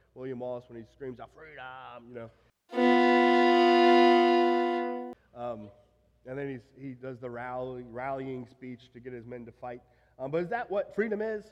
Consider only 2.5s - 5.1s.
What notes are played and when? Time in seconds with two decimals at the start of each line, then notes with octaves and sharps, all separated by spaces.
2.73 B3 F4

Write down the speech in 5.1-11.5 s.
Um, and then he's, he does the rally, rallying speech to get his men to fight. Um, but is that what freedom is?